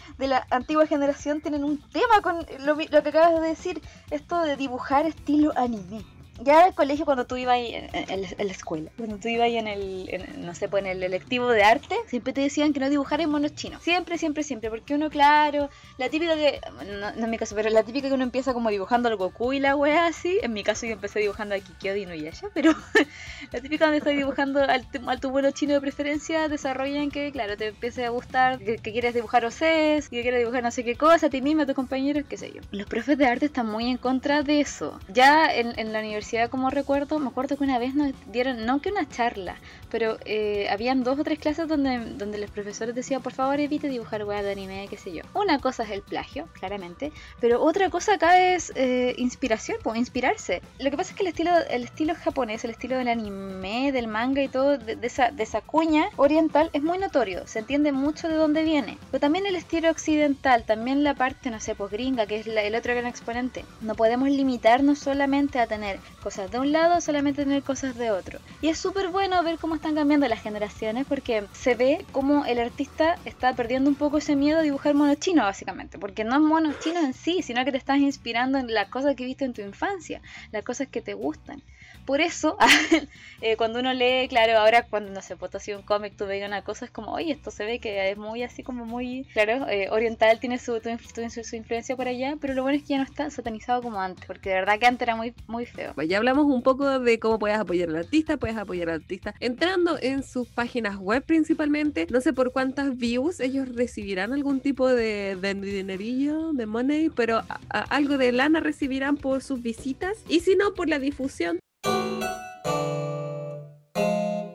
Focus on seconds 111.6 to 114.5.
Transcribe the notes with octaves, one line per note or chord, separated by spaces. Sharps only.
A1 F#4 G4 G5
E5 F#5
D3 E3 D4
F3 G#3